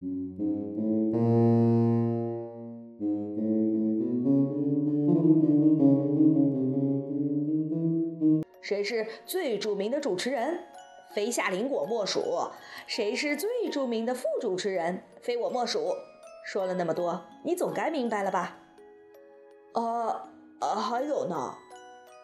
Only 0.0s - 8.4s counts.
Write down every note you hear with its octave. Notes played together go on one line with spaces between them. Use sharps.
F#2
G#2
A2
A#2
G#2
A2
A2
B2
C#3
D3
D3
F3
E3
D#3
D3
D#3
C#3
D3
D#3
C#3
C3
C#3
D3
D#3
E3
D#3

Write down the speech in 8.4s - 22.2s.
谁是最著名的主持人？非夏林果莫属。谁是最著名的副主持人？非我莫属。说了那么多，你总该明白了吧？呃呃，还有呢。